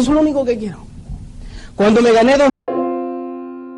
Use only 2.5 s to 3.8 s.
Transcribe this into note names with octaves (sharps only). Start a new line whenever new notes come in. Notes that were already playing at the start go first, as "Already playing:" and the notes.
C4 F4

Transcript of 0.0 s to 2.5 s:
es lo único que quiero. Cuando me gané dos